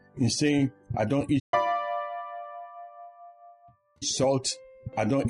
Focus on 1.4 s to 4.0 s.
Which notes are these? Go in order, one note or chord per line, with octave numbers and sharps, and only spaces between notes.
D5 F5 B5